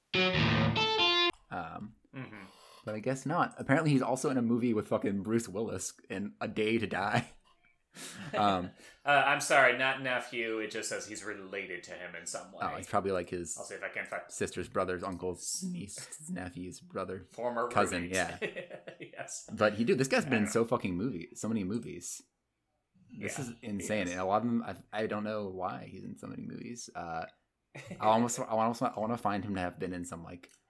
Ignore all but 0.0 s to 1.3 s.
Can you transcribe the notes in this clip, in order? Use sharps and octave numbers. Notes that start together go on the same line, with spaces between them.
F#3
D#2 A2
A4
F4